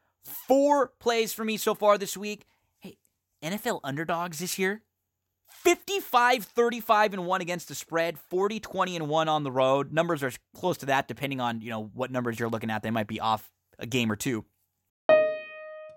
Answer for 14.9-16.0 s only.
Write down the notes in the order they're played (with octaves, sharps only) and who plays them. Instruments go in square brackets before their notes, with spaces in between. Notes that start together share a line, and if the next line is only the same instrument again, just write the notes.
[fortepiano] D#5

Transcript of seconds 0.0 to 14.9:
Four plays for me so far this week. Hey, NFL underdogs this year. 55 35 and 1 against the spread 40 20 and 1 on the road numbers are close to that depending on you know what numbers you're looking at they might be off a game or two